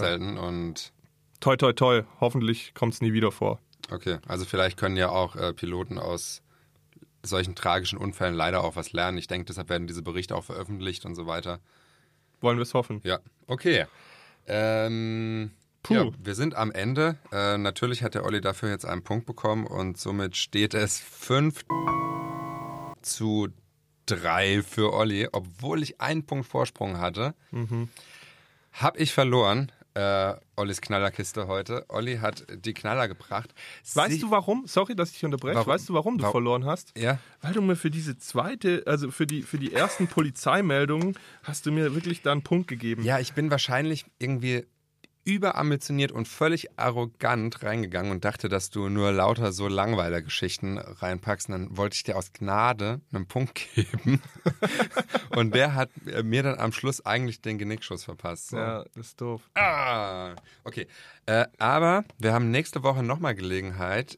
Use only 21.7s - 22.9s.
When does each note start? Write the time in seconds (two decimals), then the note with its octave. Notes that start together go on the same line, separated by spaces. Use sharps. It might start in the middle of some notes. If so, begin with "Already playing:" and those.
Already playing: C#3 E3 B5 C6
21.87 C#6